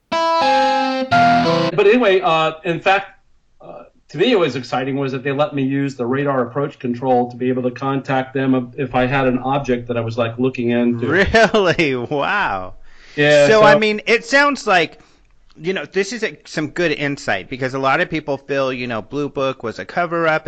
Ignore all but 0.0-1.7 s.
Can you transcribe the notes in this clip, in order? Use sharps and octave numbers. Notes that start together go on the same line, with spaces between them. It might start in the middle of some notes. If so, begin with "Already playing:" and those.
E4
C4 G#5
E2 B2 F5
E3 E4 C5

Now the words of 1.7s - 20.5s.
But anyway, uh, in fact, to me, it was exciting was that they let me use the radar approach control to be able to contact them if I had an object that I was like looking into. Really? Wow. Yeah. So, so I mean, it sounds like you know this is a, some good insight because a lot of people feel you know Blue Book was a cover up.